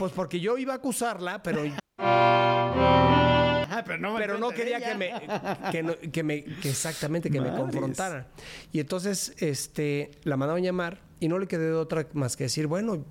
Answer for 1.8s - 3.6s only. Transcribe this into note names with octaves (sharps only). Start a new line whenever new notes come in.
B2 G3 F4
E2 B2 G3 C4
D4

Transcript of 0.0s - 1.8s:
Pues porque yo iba a acusarla, pero,